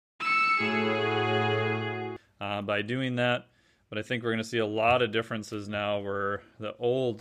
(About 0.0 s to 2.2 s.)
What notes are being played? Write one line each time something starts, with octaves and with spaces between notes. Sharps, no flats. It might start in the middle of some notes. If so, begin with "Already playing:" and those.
E6 C#7
A2 F#4 G#4